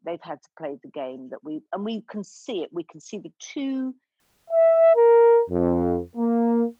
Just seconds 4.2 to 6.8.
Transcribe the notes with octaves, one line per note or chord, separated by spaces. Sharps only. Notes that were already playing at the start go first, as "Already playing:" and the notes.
E5
A#4
F2
A#3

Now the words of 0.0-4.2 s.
They've had to play the game that we, and we can see it. We can see the two